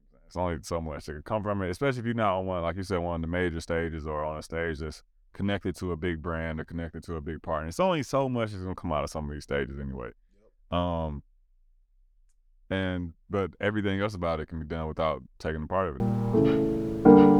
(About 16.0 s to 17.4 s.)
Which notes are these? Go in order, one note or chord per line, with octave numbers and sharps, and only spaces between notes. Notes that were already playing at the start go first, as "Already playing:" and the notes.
Already playing: A#2 G3 A#3
C#3 E3 A3
D3 G3 A#3